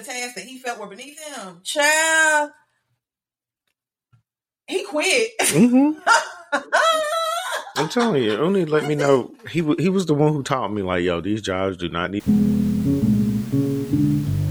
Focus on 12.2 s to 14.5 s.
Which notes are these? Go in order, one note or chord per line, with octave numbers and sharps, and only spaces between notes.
F1 G#3 B3
F#2 C#3
C2 A#2 G#3 A3
A#2 C#3
E1 G#2 D3 D4
G1